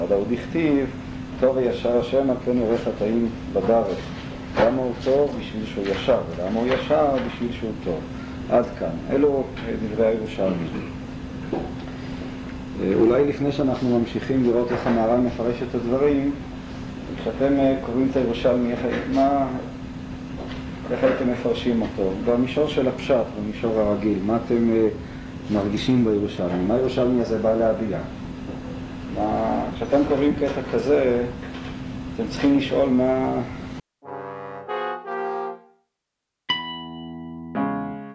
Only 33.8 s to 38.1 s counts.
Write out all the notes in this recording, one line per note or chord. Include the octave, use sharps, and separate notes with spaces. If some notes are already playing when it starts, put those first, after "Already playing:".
G2 C#3
F3 B3 F#4 G#4 C5
F3 A#3 G4
E2 B5
C#3 G#3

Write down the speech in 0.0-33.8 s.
עד ההוא דכתיב טוב וישר השם על כן יורה חטאים בדרך. למה הוא טוב? בשביל שהוא ישר. ולמה הוא ישר? בשביל שהוא טוב. עד כאן. אלו דברי הירושלמי. אולי לפני שאנחנו ממשיכים לראות איך המהר"ל מפרש את הדברים, כשאתם קוראים את הירושלמי, מה, איך הייתם מפרשים אותו? במישור של הפשט, במישור הרגיל, מה אתם מרגישים בירושלמי? מה הירושלמי הזה בא להביע? כשאתם קוראים קטע כזה, אתם צריכים לשאול מה,